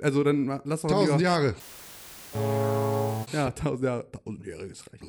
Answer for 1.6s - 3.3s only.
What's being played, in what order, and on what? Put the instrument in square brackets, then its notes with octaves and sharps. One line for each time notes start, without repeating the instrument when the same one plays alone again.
[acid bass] A2 [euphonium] C#3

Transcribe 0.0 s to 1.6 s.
Also dann lass doch Tausend lieber- Jahre.